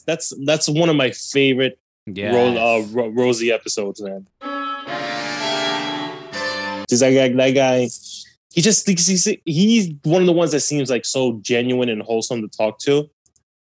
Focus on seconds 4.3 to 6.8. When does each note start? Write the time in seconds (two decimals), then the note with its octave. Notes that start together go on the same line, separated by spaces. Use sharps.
4.41 C#4 E6
4.88 D3 G3 A3 A#3 F4 G#4 D5
5.39 G4 E5 A5
5.90 F#4
6.33 G2 C5 D5 A5